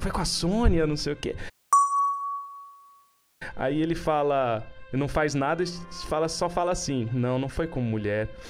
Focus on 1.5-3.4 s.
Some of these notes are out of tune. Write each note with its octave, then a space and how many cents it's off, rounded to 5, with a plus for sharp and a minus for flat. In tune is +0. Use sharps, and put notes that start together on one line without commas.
C#6 +25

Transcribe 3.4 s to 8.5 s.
Aí ele fala. Não faz nada, fala, só fala assim: não, não foi com mulher.